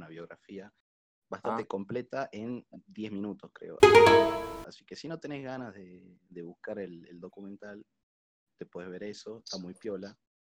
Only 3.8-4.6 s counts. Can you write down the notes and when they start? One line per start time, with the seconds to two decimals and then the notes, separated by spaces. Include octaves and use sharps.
3.83 G#4
3.95 A#4
4.06 E4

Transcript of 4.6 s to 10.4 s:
Así que si no tenés ganas de, de buscar el, el documental, te puedes ver eso, está muy piola.